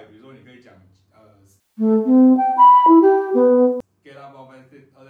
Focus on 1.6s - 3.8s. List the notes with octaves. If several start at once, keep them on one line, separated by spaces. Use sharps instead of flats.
A3
C4
G5
B5
E4
G4
B3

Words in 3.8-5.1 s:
Get up, Off that